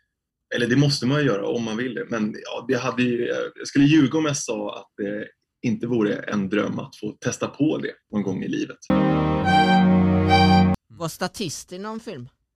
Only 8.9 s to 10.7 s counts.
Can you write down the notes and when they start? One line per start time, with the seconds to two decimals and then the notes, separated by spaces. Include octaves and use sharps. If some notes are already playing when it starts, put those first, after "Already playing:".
Already playing: D#2 D#3 G3 C4
9.46 F#2 D#3 F#3 A#3 G5
10.28 G5